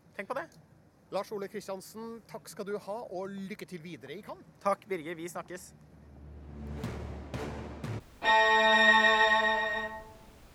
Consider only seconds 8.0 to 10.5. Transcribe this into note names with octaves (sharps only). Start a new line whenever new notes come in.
A3 A#6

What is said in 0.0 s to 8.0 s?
Tenk på det. Lars Ole Kristiansen, takk skal du ha, og lykke til videre i Cannes. Takk, Birger. Vi snakkes.